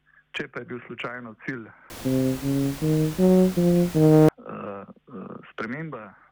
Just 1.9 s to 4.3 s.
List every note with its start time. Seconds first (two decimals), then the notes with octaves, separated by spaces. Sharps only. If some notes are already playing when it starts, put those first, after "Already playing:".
2.05 C3
2.43 C#3
2.81 D#3
3.18 F#3
3.57 F3
3.95 D#3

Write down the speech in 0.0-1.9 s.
Če pa je bil slučajno cilj uh,